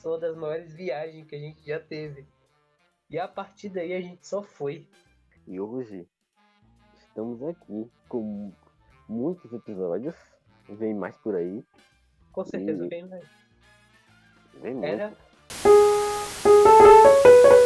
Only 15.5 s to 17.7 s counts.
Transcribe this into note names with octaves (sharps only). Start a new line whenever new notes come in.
G#4
G#4
A4
G#4
A4
C#5
B4
C#5
B4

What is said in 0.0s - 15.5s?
Uma das maiores viagens que a gente já teve. E a partir daí a gente só foi. E hoje estamos aqui com muitos episódios. Vem mais por aí. Com certeza E- bem mais. Vem muito. Era,